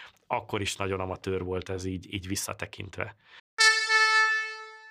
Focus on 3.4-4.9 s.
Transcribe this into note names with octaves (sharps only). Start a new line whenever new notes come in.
A4
A4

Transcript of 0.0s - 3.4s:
akkor is nagyon amatőr volt ez így, így visszatekintve.